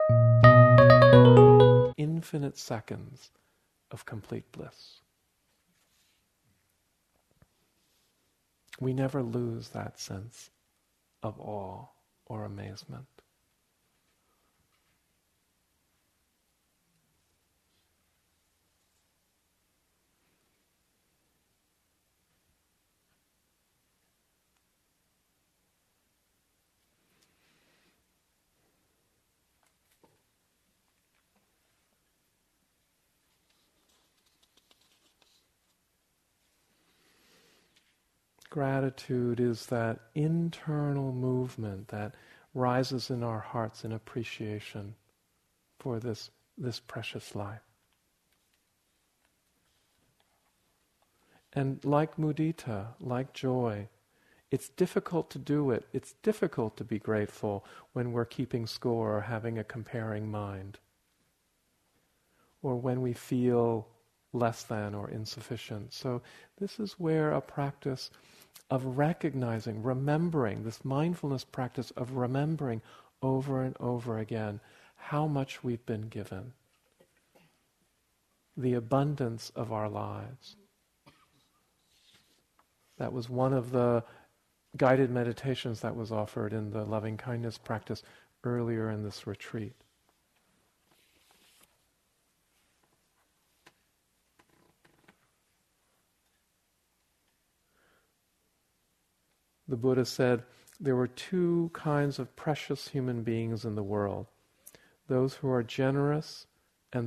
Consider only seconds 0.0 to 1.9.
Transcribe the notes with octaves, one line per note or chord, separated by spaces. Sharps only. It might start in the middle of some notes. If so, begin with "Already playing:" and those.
Already playing: D#5
A#2
B2 D#5
B2 C#5
D#5
C#5
B2 B4
A#4
G#4
B2
B4